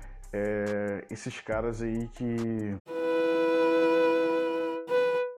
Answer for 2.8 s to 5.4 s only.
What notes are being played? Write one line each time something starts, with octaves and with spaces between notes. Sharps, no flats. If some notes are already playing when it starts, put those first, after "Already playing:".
E4 B4
B4